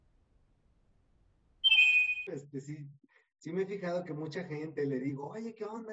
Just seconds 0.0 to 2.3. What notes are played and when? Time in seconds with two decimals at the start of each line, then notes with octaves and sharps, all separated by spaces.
1.64 G7
1.70 E7
1.76 D#7